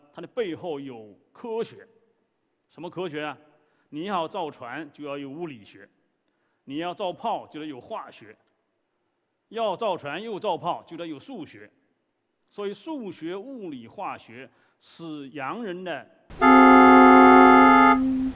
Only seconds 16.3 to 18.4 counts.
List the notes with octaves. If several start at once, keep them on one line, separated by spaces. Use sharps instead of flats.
C4 F#4 G#4 A4 F5